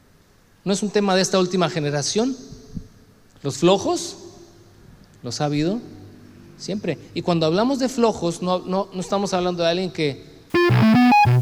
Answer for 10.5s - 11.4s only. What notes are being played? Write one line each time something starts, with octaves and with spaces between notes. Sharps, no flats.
F4
B1
A3
B3
G#5
B2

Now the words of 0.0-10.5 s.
No es un tema de esta última generación. Los flojos los ha habido siempre. Y cuando hablamos de flojos, no, no, no estamos hablando de alguien que